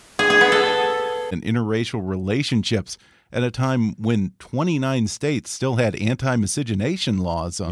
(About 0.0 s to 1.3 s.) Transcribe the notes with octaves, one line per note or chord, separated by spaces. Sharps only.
G#4
G#4
B3
A4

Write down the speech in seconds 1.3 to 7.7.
and interracial relationships at a time when 29 states still had anti miscegenation laws on